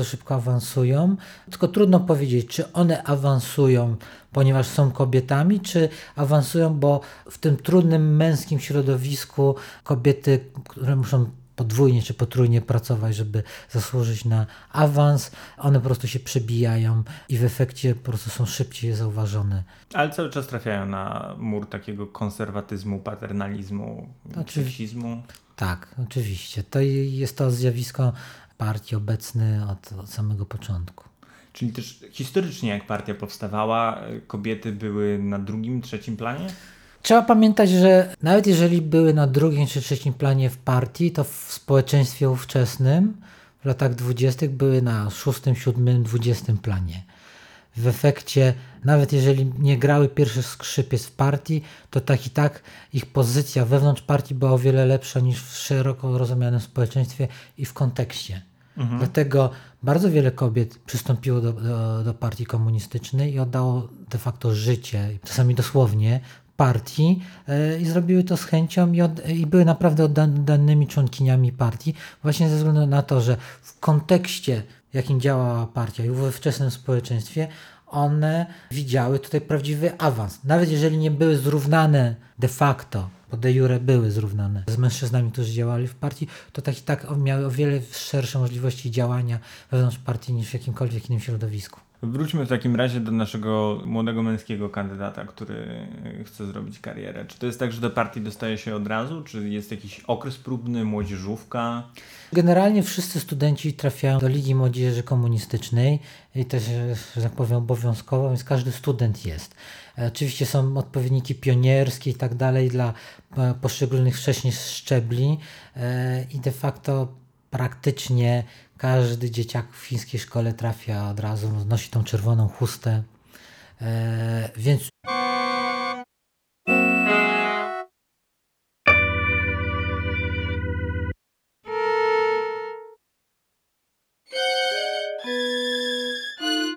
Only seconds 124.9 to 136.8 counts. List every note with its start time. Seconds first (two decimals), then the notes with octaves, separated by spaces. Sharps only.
125.07 B3 C5 F#5 C#6 D6
126.68 F#3 A#3 C4 F#4 E5 E7
127.06 G#3
128.87 E2 G2 B4 D5
131.68 A4 A#4
134.32 C5 F#5 G6 C#7
134.71 G#4 D5 D#5
135.24 B3 B4 G#6 A6
136.40 D#4 F4 A4 F#6